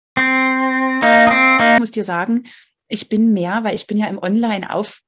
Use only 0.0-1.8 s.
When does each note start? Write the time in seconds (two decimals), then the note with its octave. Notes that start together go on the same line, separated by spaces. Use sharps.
0.17 C4
1.02 A#3 D#4
1.27 D#4
1.31 C4
1.59 A#3 D#4